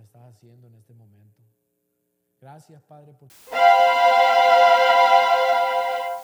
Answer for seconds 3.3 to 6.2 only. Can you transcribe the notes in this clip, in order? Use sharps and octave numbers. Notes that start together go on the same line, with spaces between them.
C5 F5 G5 B5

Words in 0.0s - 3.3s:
estás haciendo en este momento. Gracias, Padre, por